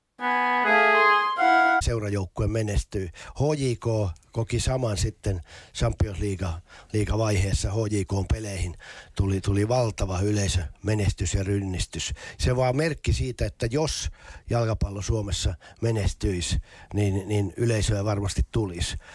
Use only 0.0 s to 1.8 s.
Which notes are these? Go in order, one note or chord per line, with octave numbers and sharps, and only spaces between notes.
B3 G#5
A3 G#4 F5
C6
E4 F5 F#5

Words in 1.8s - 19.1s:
seurajoukkue menestyy. HJK koki saman sitten Champions League vaiheessa HJK-peleihin. Tuli, tuli valtava yleisö, menestys ja rynnistys. Se vaan merkki siitä, että jos jalkapallo Suomessa menestyisi, niin, niin yleisöä varmasti tulisi.